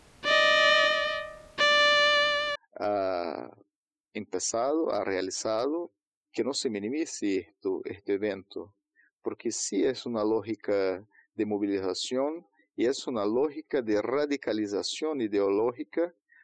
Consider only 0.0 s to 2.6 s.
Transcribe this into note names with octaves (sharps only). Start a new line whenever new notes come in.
D5 D#5
D5